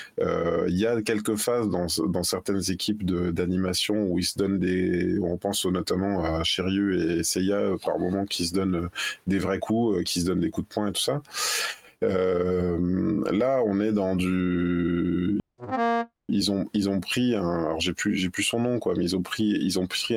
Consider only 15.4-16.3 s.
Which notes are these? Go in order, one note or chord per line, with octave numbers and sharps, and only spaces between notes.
B2
G#2
C4
A#3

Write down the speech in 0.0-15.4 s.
Il y a quelques phases dans, certaines équipes d'animation où ils se donnent des. On pense notamment à Shiryu et Seiya par moment qui se donnent des vrais coups, qui se donnent des coups de poing et tout ça. Euh, là, on est dans du.